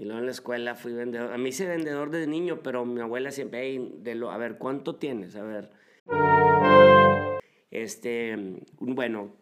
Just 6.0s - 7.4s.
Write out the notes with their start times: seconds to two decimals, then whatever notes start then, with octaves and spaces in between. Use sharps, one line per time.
6.09 F#2 D3 F#3 A#4
6.60 G2 D3 F3 C5